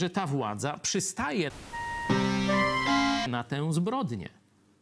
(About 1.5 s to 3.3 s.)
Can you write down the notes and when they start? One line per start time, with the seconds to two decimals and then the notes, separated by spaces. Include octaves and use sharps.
1.73 A#5
2.10 C3 G3
2.49 D5 B5 C6
2.87 A3 C#4 F5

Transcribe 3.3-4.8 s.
na tę zbrodnię.